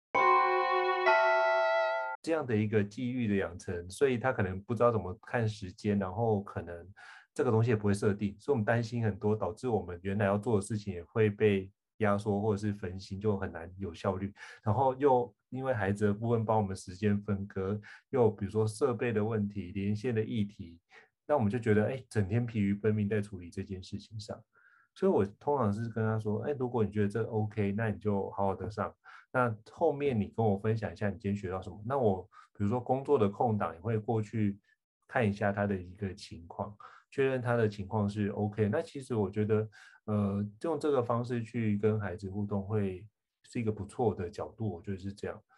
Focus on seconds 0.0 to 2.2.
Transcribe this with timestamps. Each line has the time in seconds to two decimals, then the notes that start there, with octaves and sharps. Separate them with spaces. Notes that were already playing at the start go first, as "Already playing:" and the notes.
0.15 F#4 C5 G5 B5 C#7
1.06 E5 A5 F6 B6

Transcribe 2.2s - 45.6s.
这样的一个机遇的养成，所以他可能不知道怎么看时间，然后可能这个东西也不会设定，所以我们担心很多，导致我们原来要做的事情也会被压缩或者是分心，就很难有效率。然后又因为孩子的部分帮我们时间分割，又比如说设备的问题、连线的议题，那我们就觉得哎，整天疲于奔命在处理这件事情上。所以我通常是跟他说，哎，如果你觉得这 OK，那你就好好的上。那后面你跟我分享一下你今天学到什么。那我比如说工作的空档也会过去看一下他的一个情况，确认他的情况是 OK。那其实我觉得。呃，用这个方式去跟孩子互动，会是一个不错的角度，我觉得是这样。